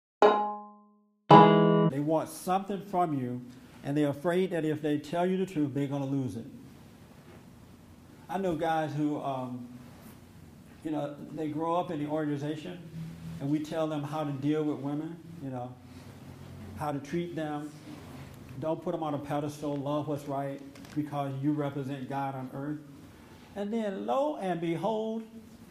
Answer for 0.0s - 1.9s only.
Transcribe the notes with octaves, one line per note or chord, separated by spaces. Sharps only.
G#3
D#3 E3 G#3 G#4 B5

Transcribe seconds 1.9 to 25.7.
They want something from you, and they're afraid that if they tell you the truth, they're going to lose it. I know guys who, um, you know, they grow up in the organization, and we tell them how to deal with women, you know, how to treat them. Don't put them on a pedestal, love what's right, because you represent God on earth. And then, lo and behold,